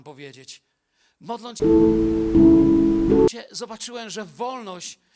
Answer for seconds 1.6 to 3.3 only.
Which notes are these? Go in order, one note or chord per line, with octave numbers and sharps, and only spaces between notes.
A3 E4 A4
C#3 G#3 C#4 E4 A4
G#3 C#4 F#4 A4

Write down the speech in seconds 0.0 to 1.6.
powiedzieć. Modląc